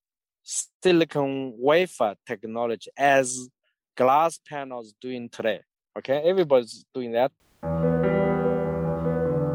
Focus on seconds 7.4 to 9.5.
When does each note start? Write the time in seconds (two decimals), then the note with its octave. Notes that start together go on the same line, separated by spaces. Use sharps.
7.63 E2
7.83 B3
8.03 G3
8.23 B3
8.44 B3
8.64 E2
8.85 E2
9.05 B3
9.25 D3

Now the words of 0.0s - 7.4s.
silicon wafer technology as glass panels doing today. Okay, everybody's doing that.